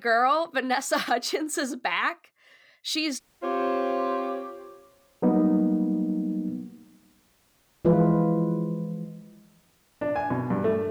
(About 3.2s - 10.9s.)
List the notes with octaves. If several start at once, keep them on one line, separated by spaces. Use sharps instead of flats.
C4 F4 G4 C5 C#5
F#3 G3 A#3 B3 D#4
E3 F3 G#3 F4 B4
D4
G#5
B2
G2
A3